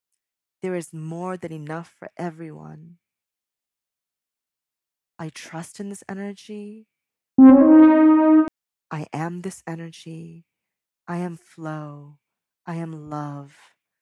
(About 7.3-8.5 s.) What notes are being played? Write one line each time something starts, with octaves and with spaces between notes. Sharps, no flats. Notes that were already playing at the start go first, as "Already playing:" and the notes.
C4
C#4
D#4